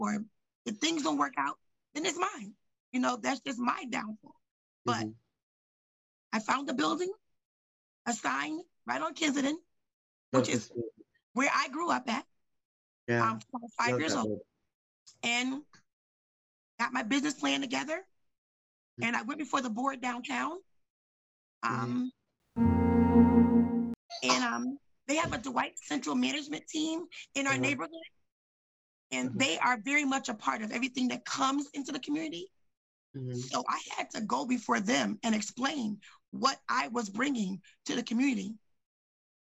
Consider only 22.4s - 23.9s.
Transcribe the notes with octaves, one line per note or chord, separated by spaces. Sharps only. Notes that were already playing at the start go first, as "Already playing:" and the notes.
F2 A#3